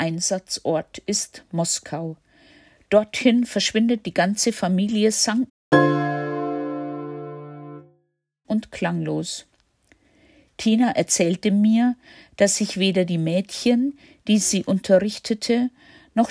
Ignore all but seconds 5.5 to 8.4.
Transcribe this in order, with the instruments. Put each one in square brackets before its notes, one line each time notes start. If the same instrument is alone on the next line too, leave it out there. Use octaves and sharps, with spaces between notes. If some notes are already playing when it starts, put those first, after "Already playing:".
[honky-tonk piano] D3 F4 C5 C6 G#6